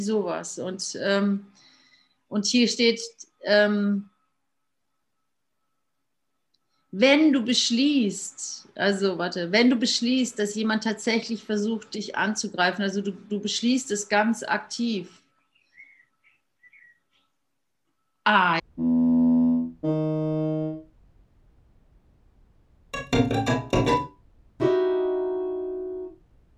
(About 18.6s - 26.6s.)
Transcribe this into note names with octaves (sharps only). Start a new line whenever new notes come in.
E2
D#3
C#5
A1 E2 A#4 F5 D6
A1 G5
A#1 E4 D#5 G#5 D6
A1 F3 F#3 D#4 E4 F#4
D#2 D4 B4 A5 B5
D#4 E4 F#4 G4 D#5